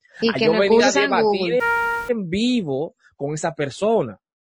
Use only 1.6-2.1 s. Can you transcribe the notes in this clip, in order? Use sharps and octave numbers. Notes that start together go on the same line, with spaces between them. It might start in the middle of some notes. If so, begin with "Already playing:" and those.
Already playing: A#4